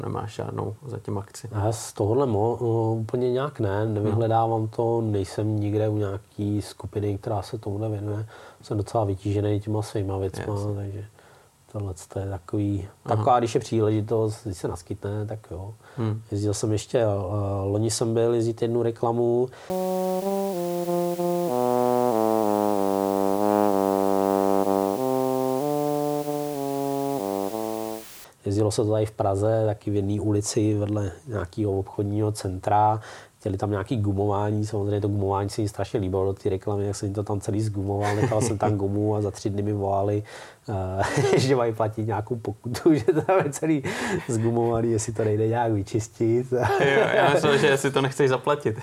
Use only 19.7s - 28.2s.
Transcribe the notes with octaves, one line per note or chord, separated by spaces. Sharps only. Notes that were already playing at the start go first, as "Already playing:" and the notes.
Already playing: F#3
G3
F3
F3
F3
B2
A2
G#2
G2
G#2
G2
G2
C3
D3
D3
C#3
G2
A2